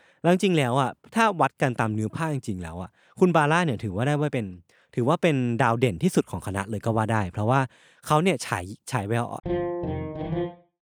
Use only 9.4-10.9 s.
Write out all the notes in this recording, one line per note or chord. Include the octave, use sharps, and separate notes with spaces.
G1 F3
F2 C3 D#3
D#3
G1 E3
F3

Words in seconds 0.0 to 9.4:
แล้วจริงแล้วอะถ้าวัดกันตามเนื้อผ้าจริงๆแล้วอะคุณบาร่าเนี่ยถือว่าได้ว่าเป็นถือว่าเป็นดาวเด่นที่สุดของคณะเลยก็ว่าได้ เพราะว่าเขาเนี่ยฉายฉายแวว